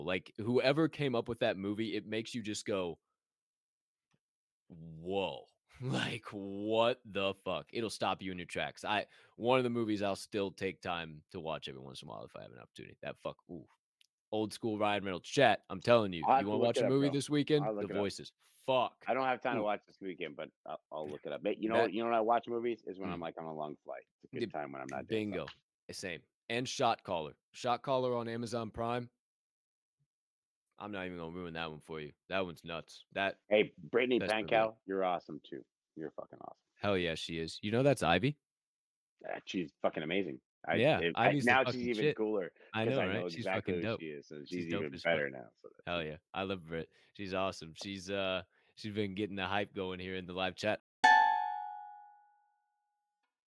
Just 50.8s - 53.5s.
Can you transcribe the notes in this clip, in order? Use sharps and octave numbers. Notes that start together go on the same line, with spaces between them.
F#5 G#5 A5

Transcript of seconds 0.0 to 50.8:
Like whoever came up with that movie, it makes you just go, whoa like what the fuck it'll stop you in your tracks i one of the movies i'll still take time to watch every once in a while if i have an opportunity that fuck ooh old school ryan reynolds chat i'm telling you I'll you want to watch a up, movie bro. this weekend the Voices. up. Fuck I don't have time to watch this weekend, but I'll, I'll look it up. But you know, That- you know when I watch movies is when Mm. I'm like on a long flight. It's a good time when I'm not doing bingo. Eh, same and shot caller shot caller on amazon prime i'm not even gonna ruin that one for you that one's nuts that Hey, Brittany. Pankow, you're awesome too. You're fucking awesome. hell yeah she is you know that's ivy Ah, she's fucking amazing. I, Yeah, it- I- now she's even shit. cooler. i know I right know she's exactly fucking dope she is, so She's she's, dope even better now. So Hell yeah. I love Brit. She's awesome. She's uh she's been getting the hype going here in the live chat.